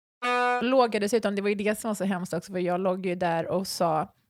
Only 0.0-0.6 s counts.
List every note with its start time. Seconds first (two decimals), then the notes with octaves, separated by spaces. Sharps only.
0.23 B3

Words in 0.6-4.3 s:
låg jag dessutom, det var ju det som var så hemskt också, för jag låg ju där och sa